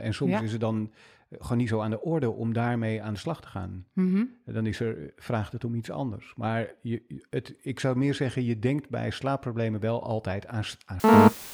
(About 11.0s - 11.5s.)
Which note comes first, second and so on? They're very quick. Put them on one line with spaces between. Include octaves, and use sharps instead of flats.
A3 A#3 G#2